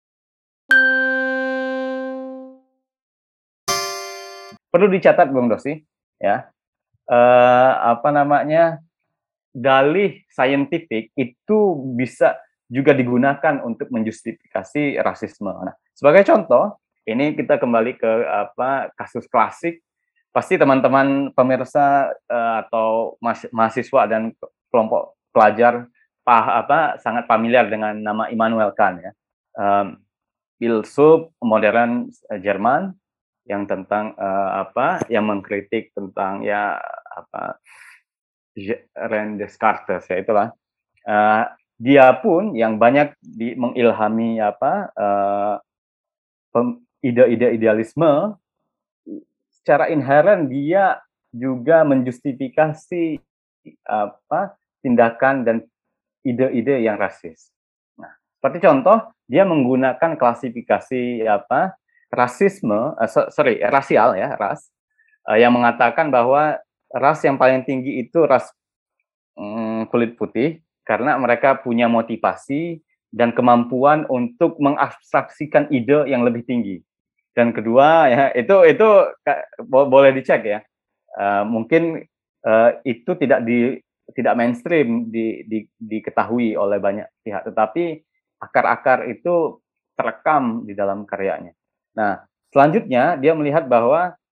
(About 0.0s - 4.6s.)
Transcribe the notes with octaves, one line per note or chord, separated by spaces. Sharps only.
C4 G6
F4 G4 D5 C6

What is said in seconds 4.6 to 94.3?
perlu dicatat Bung Dosi ya. Uh, apa namanya? dalih saintifik itu bisa juga digunakan untuk menjustifikasi rasisme. Nah, sebagai contoh, ini kita kembali ke apa kasus klasik. Pasti teman-teman pemirsa uh, atau mahasiswa dan kelompok pelajar pah, apa sangat familiar dengan nama Immanuel Kant ya. Um, filsuf modern uh, Jerman yang tentang uh, apa yang mengkritik tentang ya apa René Descartes ya itulah uh, dia pun yang banyak di, mengilhami apa ide-ide idealisme secara inheren dia juga menjustifikasi apa tindakan dan ide-ide yang rasis. Nah, seperti contoh, dia menggunakan klasifikasi apa rasisme, uh, sorry rasial ya ras, uh, yang mengatakan bahwa ras yang paling tinggi itu ras um, kulit putih karena mereka punya motivasi dan kemampuan untuk mengabstraksikan ide yang lebih tinggi. Dan kedua ya itu itu boleh dicek ya. Uh, mungkin uh, itu tidak di tidak mainstream di, di, diketahui oleh banyak pihak, tetapi akar-akar itu terekam di dalam karyanya. Nah, selanjutnya dia melihat bahwa